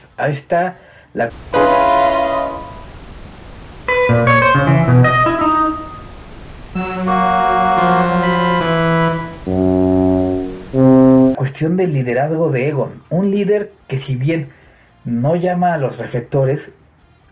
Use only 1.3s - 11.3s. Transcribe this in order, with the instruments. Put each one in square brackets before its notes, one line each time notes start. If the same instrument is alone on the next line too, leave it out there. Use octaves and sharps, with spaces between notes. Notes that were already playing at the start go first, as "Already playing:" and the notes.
[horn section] C#4 E4 D#5 [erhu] F4 [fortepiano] G#4 B4 [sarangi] B5
[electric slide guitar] B4
A#2
C#5
C5
C#3
E3
B2
D#5
E4
D#4
[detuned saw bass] F#3 [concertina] E6
[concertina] A#3 F#4
[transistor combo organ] F3
[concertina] B5
[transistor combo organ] E3
[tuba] F#2
C3